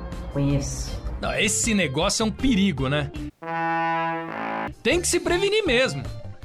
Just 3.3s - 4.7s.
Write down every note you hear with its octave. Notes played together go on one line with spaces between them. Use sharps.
E3
A1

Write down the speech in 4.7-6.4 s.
Tem que se prevenir mesmo.